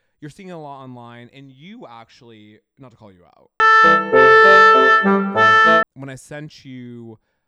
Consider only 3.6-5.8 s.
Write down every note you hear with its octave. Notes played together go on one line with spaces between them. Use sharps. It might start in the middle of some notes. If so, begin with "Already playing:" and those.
Already playing: A4
E3 G3
C3 A4
G3
C3
G3
A2 A4
E3 A3